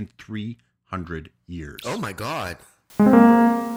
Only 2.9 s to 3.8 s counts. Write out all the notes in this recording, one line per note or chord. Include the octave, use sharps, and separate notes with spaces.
G#3
C4
A#3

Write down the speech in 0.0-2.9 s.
300 years. Oh my God.